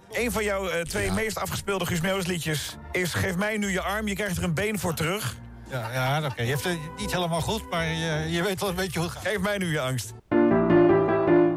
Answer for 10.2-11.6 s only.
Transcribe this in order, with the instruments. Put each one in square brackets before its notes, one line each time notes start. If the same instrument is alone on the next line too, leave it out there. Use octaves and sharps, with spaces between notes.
[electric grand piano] A#2 D4 F4
A#1 E4 G4
A1 D4 F4
A1 E4 G4
A2 E4 G4
E3 D4 F4